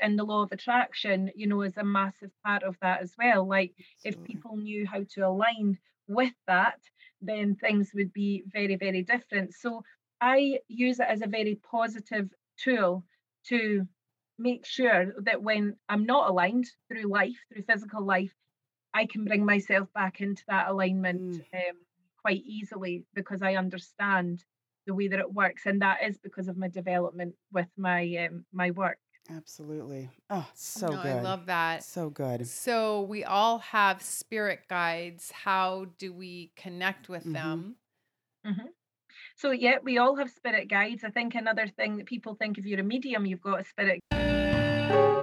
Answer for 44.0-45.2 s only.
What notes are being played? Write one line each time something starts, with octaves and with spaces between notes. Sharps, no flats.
A#1 G#3 D4
A2 D3
G4 G#4 C#5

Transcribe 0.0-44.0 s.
And the law of attraction, you know, is a massive part of that as well. Like if people knew how to align with that, then things would be very, very different. So I use it as a very positive tool to make sure that when I'm not aligned through life, through physical life, I can bring myself back into that alignment mm. um, quite easily because I understand the way that it works, and that is because of my development with my um, my work. Absolutely. Oh, so no, good. I love that. So good. So we all have spirit guides. How do we connect with mm-hmm. them? Mm-hmm. So yeah, we all have spirit guides. I think another thing that people think if you're a medium, you've got a spirit